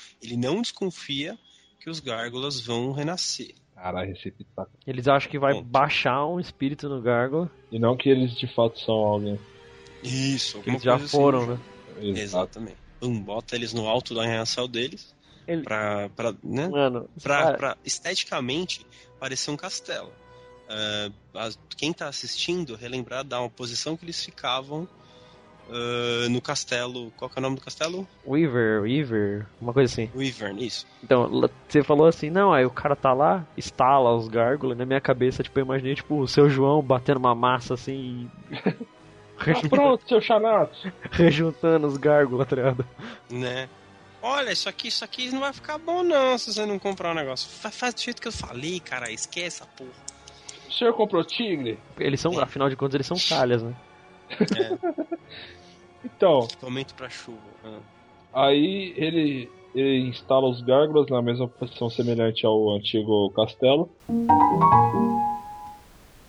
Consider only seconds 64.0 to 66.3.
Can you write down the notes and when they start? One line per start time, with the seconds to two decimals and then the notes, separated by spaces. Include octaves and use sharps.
64.09 A#3
64.29 G2 G5 A#5
64.40 G#5 B5
64.51 E3 G3
64.61 A#5 C#6
64.72 A#2 G#5 B5
64.93 G3 A#3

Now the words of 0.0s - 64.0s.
Ele não desconfia que os gárgulas vão renascer. Caralho, pitaco. Eles acham que vai Bom. baixar um espírito no gárgula, E não que eles de fato são alguém. Isso, que eles já assim. foram, né? Exato. Exatamente. Pum, bota eles no alto da reação deles Ele- pra, pra, né? Mano, pra, cara, pra esteticamente parecer um castelo. As- quem tá assistindo, relembrar da uma posição que eles ficavam ah, no castelo. Qual que é o nome do castelo? Weaver, Weaver, uma coisa assim. Wyvern, isso. Então, você falou assim, não, aí o cara tá lá, estala os gárgulas, na minha cabeça, tipo, eu imaginei, tipo, o seu João batendo uma massa assim e... Tá pronto, seu chanato. rejuntando os gárgulas, tá ligado? Né? Olha, isso aqui, isso aqui não vai ficar bom não se você não comprar o negócio. Fa- Faz do jeito que eu falei, cara. Esquece essa porra. O senhor comprou tigre? Eles são, afinal de contas, eles são calhas, né? Então, Equipamento pra chuva. Ah. aí ele, ele instala os gárgulas na mesma posição semelhante ao antigo castelo.